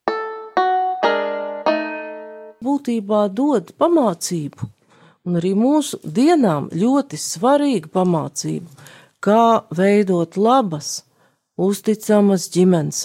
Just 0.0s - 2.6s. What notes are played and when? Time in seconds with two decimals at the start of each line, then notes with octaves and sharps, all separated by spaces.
0.08 A4
0.57 F#4
1.03 G#3 D4 G#4 A#4
1.66 A3 D#4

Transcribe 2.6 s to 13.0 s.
būtībā dod pamācību, un arī mūsu dienām ļoti svarīgu pamācību, kā veidot labas, uzticamas ģimenes